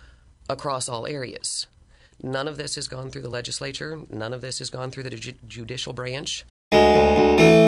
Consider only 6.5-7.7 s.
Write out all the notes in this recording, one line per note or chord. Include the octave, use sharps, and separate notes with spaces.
D2 G#3
D2
D2
E3 A3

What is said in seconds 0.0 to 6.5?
across all areas. None of this has gone through the legislature, none of this has gone through the ju- judicial branch.